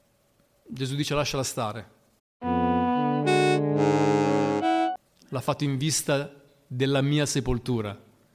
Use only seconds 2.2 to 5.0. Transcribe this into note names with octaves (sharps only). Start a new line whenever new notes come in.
F2 B3
D3
G#3 F#4
G#2
C#4
E4 F#5